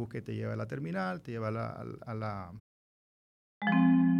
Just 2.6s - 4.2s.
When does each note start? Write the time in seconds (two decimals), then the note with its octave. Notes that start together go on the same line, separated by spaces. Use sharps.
3.62 G#3
3.67 F3
3.72 C4